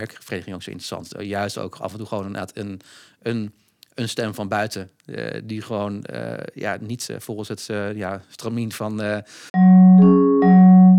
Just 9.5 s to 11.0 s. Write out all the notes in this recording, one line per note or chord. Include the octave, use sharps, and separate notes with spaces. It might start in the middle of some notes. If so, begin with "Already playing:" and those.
F#3
C#4 G#4
F#3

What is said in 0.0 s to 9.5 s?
werkvereniging ook zo interessant, juist ook af en toe gewoon inderdaad een, een, een stem van buiten, die gewoon ja, niet volgens het ja, stramien van